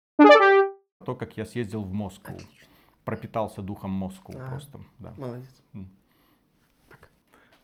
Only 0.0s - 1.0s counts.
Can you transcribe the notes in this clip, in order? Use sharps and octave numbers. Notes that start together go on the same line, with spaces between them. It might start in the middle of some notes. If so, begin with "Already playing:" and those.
D4
G#4
D5
A4
G4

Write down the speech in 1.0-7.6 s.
то, как я съездил в Москву. Отлично. Пропитался духом Москвы а, просто. Да. Молодец.